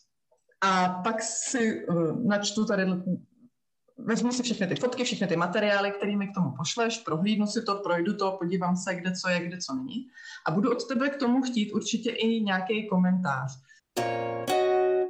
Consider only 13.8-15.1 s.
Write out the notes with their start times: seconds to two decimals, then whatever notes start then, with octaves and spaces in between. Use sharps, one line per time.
13.97 F2 A#2 A#3 C#4 C#5
14.48 C#4 F#4 D#5